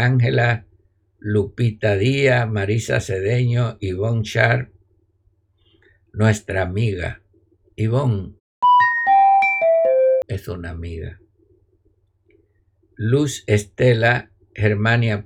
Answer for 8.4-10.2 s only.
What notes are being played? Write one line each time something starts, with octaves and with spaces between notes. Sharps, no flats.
B5
A#6
G5
D7
E5
C5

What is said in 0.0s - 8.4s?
Ángela, Lupita Díaz, Marisa Cedeño, Ivonne Sharp, nuestra amiga. Ivonne